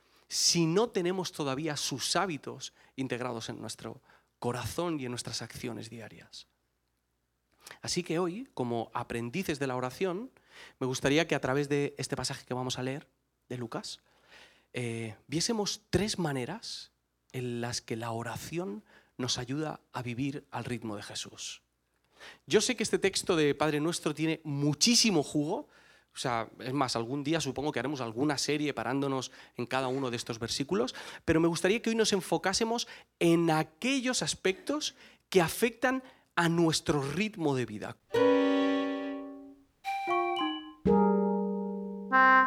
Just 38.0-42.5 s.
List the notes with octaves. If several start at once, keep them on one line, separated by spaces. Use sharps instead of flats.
C#4 G4 A#4 B4 D5
G5
F4 F5 C#6
D#4 C6 F#7
G3 G#4 A#4
C4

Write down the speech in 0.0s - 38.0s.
si no tenemos todavía sus hábitos integrados en nuestro corazón y en nuestras acciones diarias. Así que hoy, como aprendices de la oración, me gustaría que a través de este pasaje que vamos a leer de Lucas, eh, viésemos tres maneras en las que la oración nos ayuda a vivir al ritmo de Jesús. Yo sé que este texto de Padre Nuestro tiene muchísimo jugo, o sea, es más, algún día supongo que haremos alguna serie parándonos en cada uno de estos versículos, pero me gustaría que hoy nos enfocásemos en aquellos aspectos que afectan a nuestro ritmo de vida.